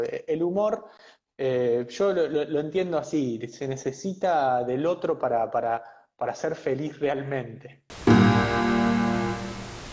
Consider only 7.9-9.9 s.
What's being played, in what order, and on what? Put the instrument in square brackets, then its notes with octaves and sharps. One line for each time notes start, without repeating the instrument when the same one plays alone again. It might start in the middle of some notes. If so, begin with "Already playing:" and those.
[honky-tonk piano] C2 A#2